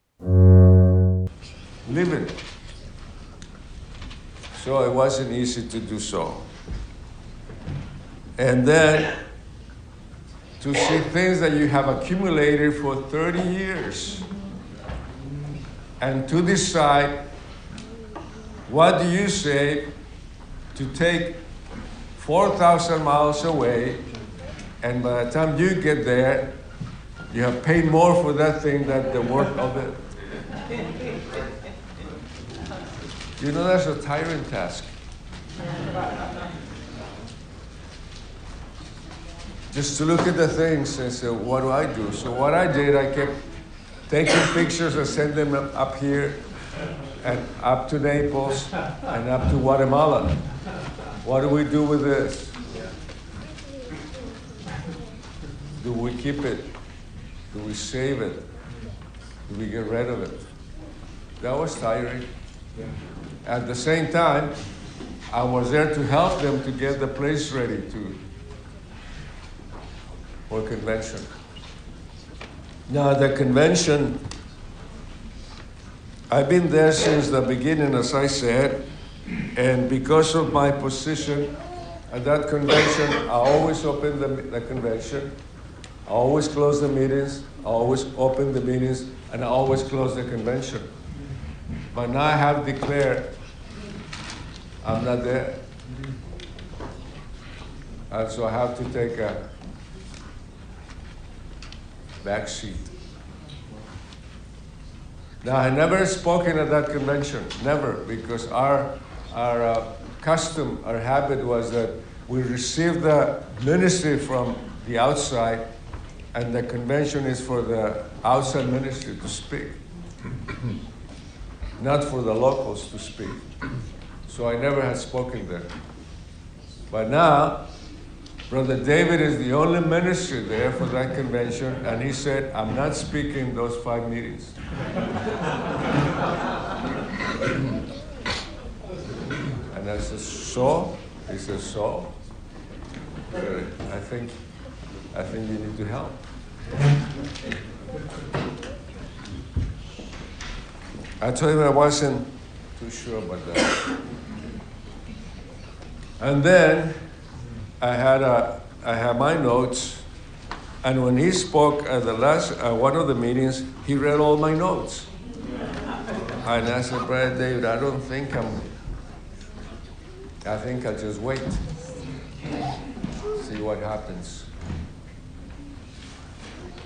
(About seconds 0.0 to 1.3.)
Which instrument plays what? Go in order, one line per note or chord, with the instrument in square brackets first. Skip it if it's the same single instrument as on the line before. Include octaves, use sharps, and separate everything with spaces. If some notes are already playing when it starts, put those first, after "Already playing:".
[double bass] F#2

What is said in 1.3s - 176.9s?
living? So it wasn't easy to do so. And then to see things that you have accumulated for 30 years and to decide what do you say to take 4,000 miles away and by the time you get there, you have paid more for that thing than the worth of it. You know, that's a tiring task. Just to look at the things and say, what do I do? So, what I did, I kept taking pictures and send them up here and up to Naples and up to Guatemala. What do we do with this? Do we keep it? Do we save it? Do we get rid of it? That was tiring. At the same time, I was there to help them to get the place ready to for convention. Now the convention, I've been there since the beginning, as I said, and because of my position at that convention, I always open the, the convention, I always close the meetings, I always open the meetings, and I always close the convention. But now I have declared I'm not there. And so I have to take a back seat. Now, I never spoken at that convention, never, because our, our uh, custom, our habit was that we receive the ministry from the outside, and the convention is for the outside ministry to speak, not for the locals to speak. So I never had spoken there. But now, Brother David is the only minister there for that convention, and he said, I'm not speaking those five meetings. and I said, So? He says, So? Uh, I think, I think you need to help. I told him I wasn't too sure about that. And then I had a, I had my notes, and when he spoke at the last uh, one of the meetings, he read all my notes. And I said, Brother David, I don't think I'm. I think I'll just wait, see what happens.